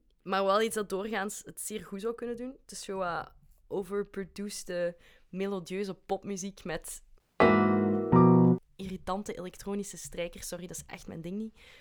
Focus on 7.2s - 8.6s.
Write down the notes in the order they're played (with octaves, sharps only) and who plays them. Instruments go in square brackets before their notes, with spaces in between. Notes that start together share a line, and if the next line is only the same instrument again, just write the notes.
[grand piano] G#2 B6 [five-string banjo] E3 A#3 F#4
[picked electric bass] B2 [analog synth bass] F3 [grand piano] A#5 D6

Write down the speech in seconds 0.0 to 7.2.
maar wel iets dat doorgaans het zeer goed zou kunnen doen. Het is zo wat overproduced, melodieuze popmuziek met